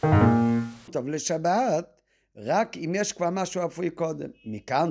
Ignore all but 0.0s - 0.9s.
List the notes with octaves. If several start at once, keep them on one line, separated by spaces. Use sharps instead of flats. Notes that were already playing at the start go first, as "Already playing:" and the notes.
D#3
G#2
A#2